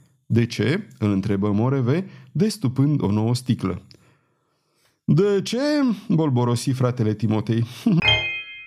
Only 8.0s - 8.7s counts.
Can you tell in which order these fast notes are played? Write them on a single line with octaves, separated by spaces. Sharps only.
D#7 C7 G7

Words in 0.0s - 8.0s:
De ce? îl întrebă Moreve, destupând o nouă sticlă. De ce? bolborosi fratele Timotei.